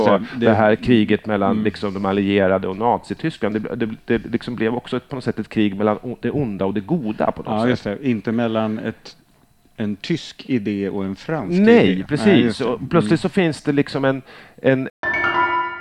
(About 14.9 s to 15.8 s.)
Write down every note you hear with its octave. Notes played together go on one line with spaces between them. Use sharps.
A6
C#7
F6
B5